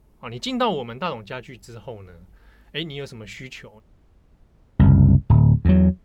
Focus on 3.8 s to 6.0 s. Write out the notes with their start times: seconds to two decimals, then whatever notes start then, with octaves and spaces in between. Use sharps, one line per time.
4.79 F#1 C2
5.30 D1
5.65 E2 F#3